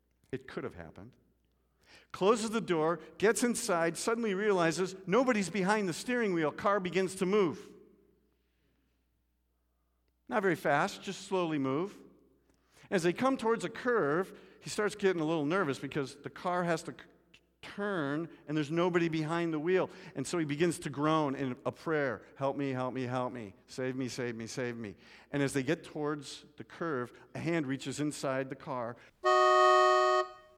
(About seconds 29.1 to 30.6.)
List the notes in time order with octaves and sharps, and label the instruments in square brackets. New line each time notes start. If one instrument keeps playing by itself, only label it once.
[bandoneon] F#4 D#5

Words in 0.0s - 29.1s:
It could have happened. Closes the door, gets inside, suddenly realizes nobody's behind the steering wheel. Car begins to move. Not very fast, just slowly move. As they come towards a curve, he starts getting a little nervous because the car has to turn and there's nobody behind the wheel. And so he begins to groan in a prayer Help me, help me, help me. Save me, save me, save me. And as they get towards the curve, a hand reaches inside the car,